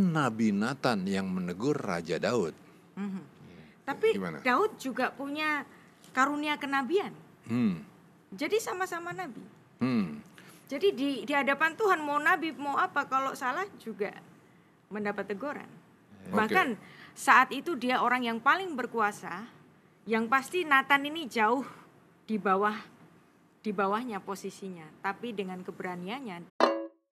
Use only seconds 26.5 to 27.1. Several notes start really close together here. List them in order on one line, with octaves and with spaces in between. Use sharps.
E4 D5 C#5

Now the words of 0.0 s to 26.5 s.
Nabi Nathan yang menegur Raja Daud. Mhm. Tapi Gimana? Daud juga punya karunia kenabian. Hmm. Jadi sama-sama nabi. Hmm. Jadi di di hadapan Tuhan mau nabi mau apa kalau salah juga mendapat teguran. Oke. Bahkan saat itu dia orang yang paling berkuasa, yang pasti Nathan ini jauh di bawah di bawahnya posisinya, tapi dengan keberaniannya